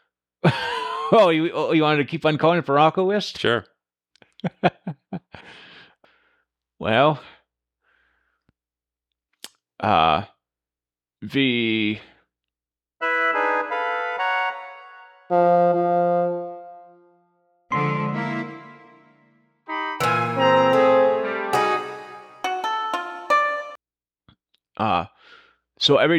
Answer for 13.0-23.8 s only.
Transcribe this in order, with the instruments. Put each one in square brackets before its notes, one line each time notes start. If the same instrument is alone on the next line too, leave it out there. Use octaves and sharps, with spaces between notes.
[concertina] E4 B4 E5 E6 F#6
D4 D#4 G#4 B4
A4 B4 F5 B5
C#5 F#5 A#5
[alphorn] F3
F3
[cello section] D3 F3 G#3 [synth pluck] C6
[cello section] A#3 E4
[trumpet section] D#4 G4 B5
[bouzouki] A#2 E3 [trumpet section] F4 G#5
[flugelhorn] C4 [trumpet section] G#4 C5 A#5
[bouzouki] A3 [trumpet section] G#4
[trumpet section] G3
[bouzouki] D#4 F#4 [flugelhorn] G#4
[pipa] F#4
A4
F4
D5